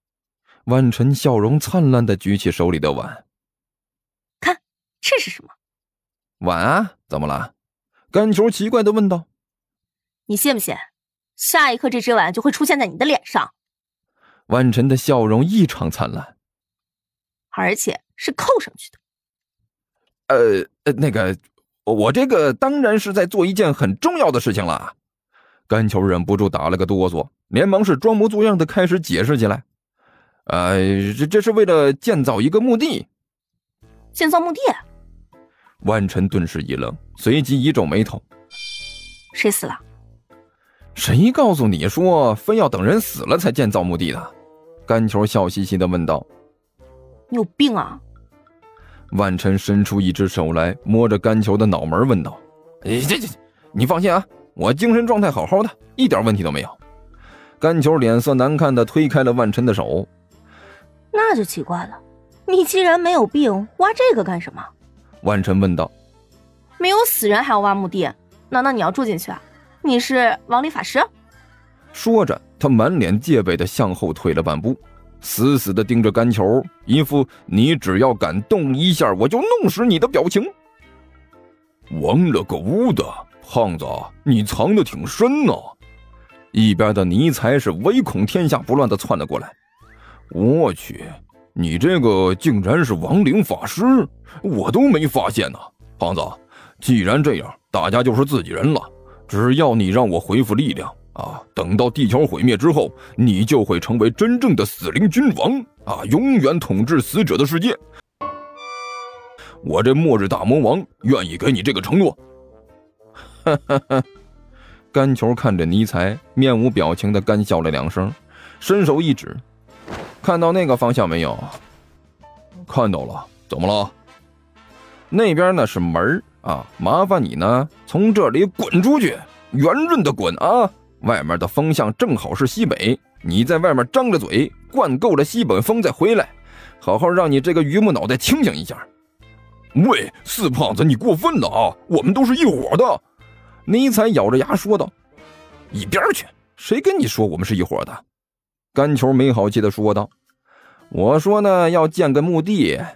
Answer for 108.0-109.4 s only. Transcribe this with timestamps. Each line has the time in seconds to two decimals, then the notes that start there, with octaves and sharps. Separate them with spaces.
108.21 D4 C#6
108.57 B4 F#5 D6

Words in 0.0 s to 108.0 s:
万晨笑容灿烂的举起手里的碗，看，这是什么？碗啊，怎么了？甘球奇怪的问道。你信不信，下一刻这只碗就会出现在你的脸上？万晨的笑容异常灿烂，而且是扣上去的。呃呃，那个，我这个当然是在做一件很重要的事情了。甘球忍不住打了个哆嗦，连忙是装模作样的开始解释起来。呃，这这是为了建造一个墓地。建造墓地？万晨顿时一愣，随即一皱眉头。谁死了？谁告诉你说非要等人死了才建造墓地的？甘球笑嘻嘻的问道。你有病啊！万晨伸出一只手来，摸着甘球的脑门问道：“哎，这这，你放心啊，我精神状态好好的，一点问题都没有。”甘球脸色难看的推开了万晨的手。那就奇怪了，你既然没有病，挖这个干什么？万晨问道。没有死人还要挖墓地？难道你要住进去啊？你是亡灵法师？说着，他满脸戒备的向后退了半步。死死的盯着干球，一副你只要敢动一下，我就弄死你的表情。王了个乌的胖子，你藏的挺深呢。一边的尼才是唯恐天下不乱的窜了过来。我去，你这个竟然是亡灵法师，我都没发现呢。胖子，既然这样，大家就是自己人了。只要你让我恢复力量。啊！等到地球毁灭之后，你就会成为真正的死灵君王啊，永远统治死者的世界。